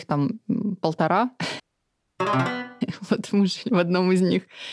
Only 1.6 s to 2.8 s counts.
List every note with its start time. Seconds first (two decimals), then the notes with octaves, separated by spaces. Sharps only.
2.20 F#3
2.26 G#3
2.33 C3
2.39 F3
2.46 B3